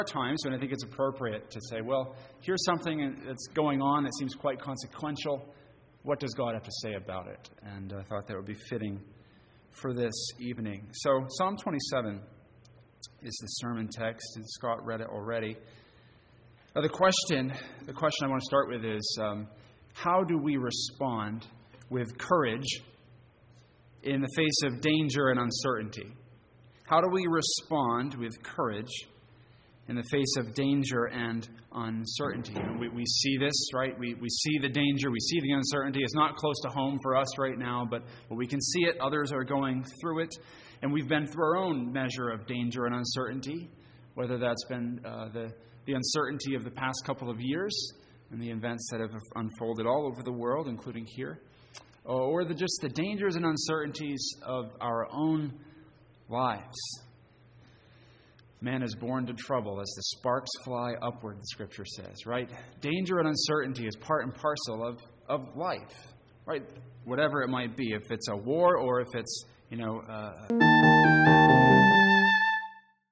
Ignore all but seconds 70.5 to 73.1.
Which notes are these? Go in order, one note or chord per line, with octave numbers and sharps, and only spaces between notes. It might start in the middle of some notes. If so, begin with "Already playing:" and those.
Already playing: A#3
D#3 A5
D#2 A5
D#3 G5
D#2 A5
C3 A5
G3
G3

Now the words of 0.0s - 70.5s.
times when I think it's appropriate to say, well, here's something that's going on that seems quite consequential. What does God have to say about it? And I thought that would be fitting for this evening. So, Psalm 27 is the sermon text, and Scott read it already. Now, the question, the question I want to start with is um, how do we respond with courage in the face of danger and uncertainty? How do we respond with courage in the face of danger and uncertainty? We, we see this, right? We, we see the danger, we see the uncertainty. It's not close to home for us right now, but, but we can see it. Others are going through it. And we've been through our own measure of danger and uncertainty, whether that's been uh, the, the uncertainty of the past couple of years and the events that have unfolded all over the world, including here or the, just the dangers and uncertainties of our own lives. Man is born to trouble as the sparks fly upward, the scripture says, right? Danger and uncertainty is part and parcel of, of life, right? Whatever it might be, if it's a war or if it's, you know, uh,